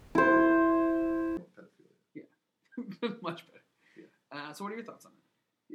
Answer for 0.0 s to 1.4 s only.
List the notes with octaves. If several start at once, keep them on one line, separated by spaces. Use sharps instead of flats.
E4 C5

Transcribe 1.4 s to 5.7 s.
old pedophilia. Yeah, much better. Yeah. Uh, so, what are your thoughts on it?